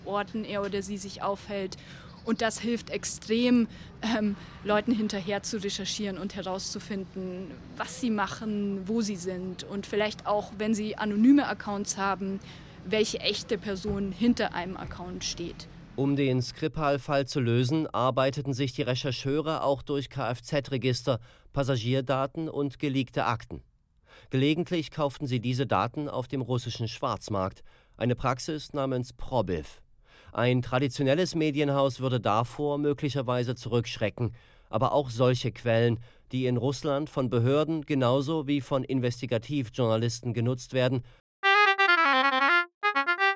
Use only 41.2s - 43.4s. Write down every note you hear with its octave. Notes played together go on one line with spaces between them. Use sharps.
G4
G#4
G4
G4
F4
E4
C#4
C4
C#4
C4
C#4
F4
G#4
C#4
F4
G4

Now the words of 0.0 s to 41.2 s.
Orten er oder sie sich aufhält. Und das hilft extrem, ähm, Leuten hinterher zu recherchieren und herauszufinden, was sie machen, wo sie sind und vielleicht auch, wenn sie anonyme Accounts haben, welche echte Person hinter einem Account steht. Um den Skripal-Fall zu lösen, arbeiteten sich die Rechercheure auch durch Kfz-Register, Passagierdaten und geleakte Akten. Gelegentlich kauften sie diese Daten auf dem russischen Schwarzmarkt, eine Praxis namens Probiv. Ein traditionelles Medienhaus würde davor möglicherweise zurückschrecken, aber auch solche Quellen, die in Russland von Behörden genauso wie von Investigativjournalisten genutzt werden,